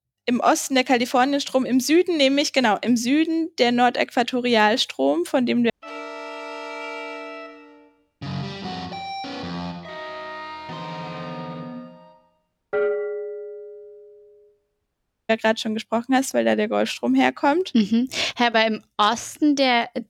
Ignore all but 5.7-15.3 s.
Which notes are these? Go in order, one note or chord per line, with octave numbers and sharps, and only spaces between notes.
D4 A#4 E5
F#2 C#3
G3
F2 F#4
G5
B3 C#4
F2
D#4 F#4 D#5 E5 A#5
D3 E3 F3 B3 C6
G#4 D5 G5 F6 B6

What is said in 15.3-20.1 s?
ja gerade schon gesprochen hast, weil da der Golfstrom herkommt. Mhm. Aber im Osten der,